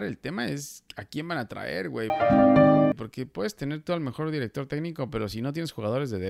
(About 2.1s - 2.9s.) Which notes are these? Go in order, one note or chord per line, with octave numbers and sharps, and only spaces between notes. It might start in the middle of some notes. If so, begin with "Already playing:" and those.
Already playing: D#5 G5
D5 F5
G#3 C4 D#4
D5
D#3 D5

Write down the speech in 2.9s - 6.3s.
Porque puedes tener todo el mejor director técnico, pero si no tienes jugadores de de